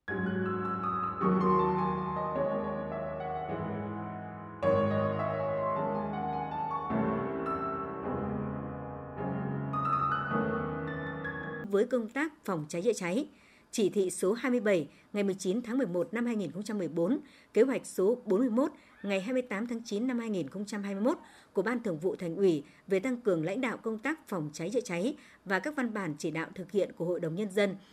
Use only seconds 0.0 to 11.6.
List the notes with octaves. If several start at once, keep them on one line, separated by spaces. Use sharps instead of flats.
G#2 F#3 C#4 G#6
F#6
E6
E6
D#6
E6
D#2 D#3 F#3 C#6
C6
A5
G#5
D#5
D#2 D#3 G#3 C4 C#5
C#5
E5
F#5
G#2 E3 G#3
G#1 G#2 D#3 C#5
D#5
E5
G#5
C6
D#2 D#3 G#3 C#4 A5
G#5
F#5
G#5
A5
C#6
C2 C3 E3 A3 C#4
E6
F#1 E2 C#3 G#3 C4
F#2 C#3 G#3 C4
D#6
E6
D#6
F#6
E2 D#3 A3 C#4
A6
A6
G#6
D#3 G#6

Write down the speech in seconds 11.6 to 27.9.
với công tác phòng cháy chữa cháy, chỉ thị số 27 ngày 19 tháng 11 năm 2014, kế hoạch số 41 ngày 28 tháng 9 năm 2021 của Ban Thường vụ Thành ủy về tăng cường lãnh đạo công tác phòng cháy chữa cháy và các văn bản chỉ đạo thực hiện của Hội đồng nhân dân,